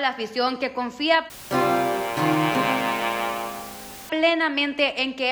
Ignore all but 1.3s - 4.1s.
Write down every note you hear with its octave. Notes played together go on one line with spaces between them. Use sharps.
A#2 G3 C4 F4
D#3 F3 F4
G#3 C4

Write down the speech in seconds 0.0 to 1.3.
la afición que confía